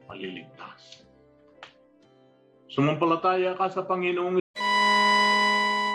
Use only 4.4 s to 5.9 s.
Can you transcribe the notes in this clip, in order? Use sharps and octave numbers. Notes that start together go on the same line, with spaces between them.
G#3 B5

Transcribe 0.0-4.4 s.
maliligtas. Sumampalataya ka sa Panginoong